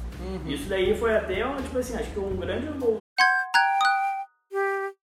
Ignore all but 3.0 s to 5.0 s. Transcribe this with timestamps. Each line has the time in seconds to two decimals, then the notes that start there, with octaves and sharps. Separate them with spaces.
3.18 F#5 C6 G6 G#6
3.54 G5 A#5 F#6 G#6
3.81 D#6 F#6
4.52 G4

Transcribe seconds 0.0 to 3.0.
Uhum. Isso daí foi até, um, tipo assim, acho que um grande